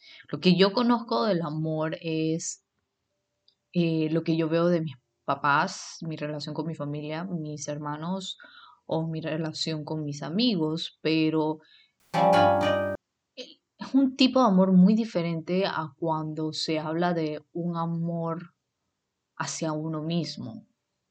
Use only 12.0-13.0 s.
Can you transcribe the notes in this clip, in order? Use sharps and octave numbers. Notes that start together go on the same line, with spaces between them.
F3 G3 C#4 E5
G2 F4 C#5 G#5 B5
D#4 D5 D#5